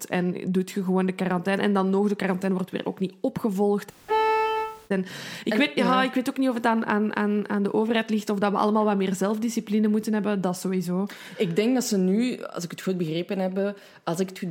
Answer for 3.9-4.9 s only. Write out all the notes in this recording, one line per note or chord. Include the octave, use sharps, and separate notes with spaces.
A4